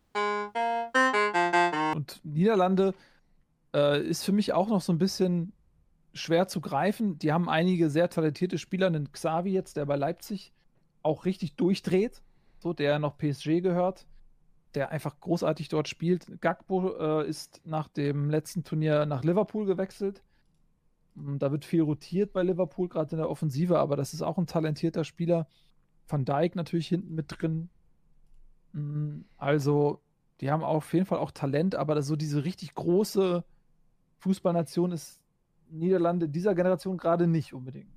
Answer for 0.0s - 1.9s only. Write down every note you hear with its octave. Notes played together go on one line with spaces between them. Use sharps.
G#3
A#3
C4
G#3
F3
F3
D#3